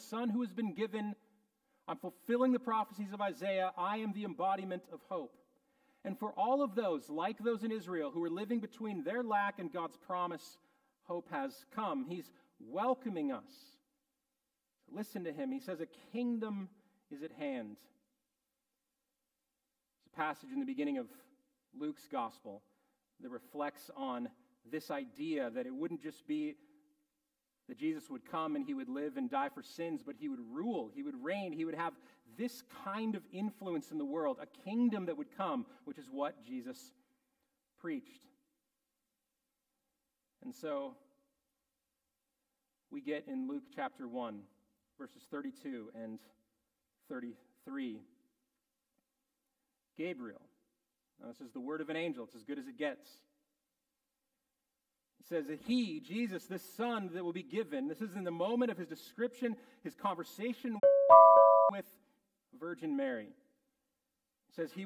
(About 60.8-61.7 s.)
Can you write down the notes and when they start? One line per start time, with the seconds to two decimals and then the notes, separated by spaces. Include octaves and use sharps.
60.83 C#5
61.09 E5 B5 D6
61.36 C#5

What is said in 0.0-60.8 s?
son who has been given. I'm fulfilling the prophecies of Isaiah. I am the embodiment of hope. And for all of those, like those in Israel, who are living between their lack and God's promise, hope has come. He's welcoming us Listen to him. He says, A kingdom is at hand. It's a passage in the beginning of Luke's gospel that reflects on this idea that it wouldn't just be that Jesus would come and he would live and die for sins, but he would rule, he would reign, he would have this kind of influence in the world, a kingdom that would come, which is what Jesus preached. And so we get in Luke chapter 1, verses 32 and 33. Gabriel. Now, this is the word of an angel, it's as good as it gets. Says that he, Jesus, this son that will be given, this is in the moment of his description, his conversation